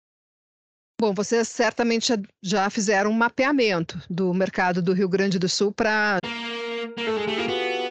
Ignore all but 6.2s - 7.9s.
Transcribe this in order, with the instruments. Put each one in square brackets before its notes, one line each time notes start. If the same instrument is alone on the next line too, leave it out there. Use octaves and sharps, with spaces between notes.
[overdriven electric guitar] A#3 [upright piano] A#4
[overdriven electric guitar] A#3
[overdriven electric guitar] A3 [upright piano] A4
[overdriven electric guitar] G#3 [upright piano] G#4
[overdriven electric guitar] A3 [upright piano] G4
[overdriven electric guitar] A#3 [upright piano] F4
[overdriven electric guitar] B3 [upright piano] F#4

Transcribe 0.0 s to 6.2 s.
Bom, vocês certamente já fizeram um mapeamento do mercado do Rio Grande do Sul para